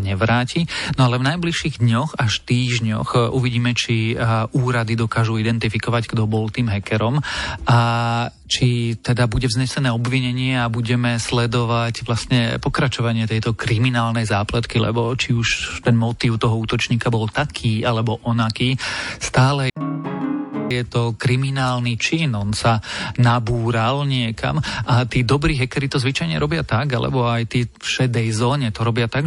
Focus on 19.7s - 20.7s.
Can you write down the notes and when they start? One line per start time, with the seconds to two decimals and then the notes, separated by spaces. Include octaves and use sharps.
19.76 D#3 C#4
20.04 F#2 C#3 E4 G#4 A#5
20.21 C4 D4
20.53 C#2 A2 D3 G#3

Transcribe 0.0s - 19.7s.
nevráti. No ale v najbližších dňoch až týždňoch eh, uvidíme, či úrady dokážu identifikovať, kto bol tým hackerom. A či teda bude vznesené obvinenie a budeme sledovať vlastne pokračovanie tejto kriminálnej zápletky, lebo či už ten motív toho útočníka bol taký alebo onaký, stále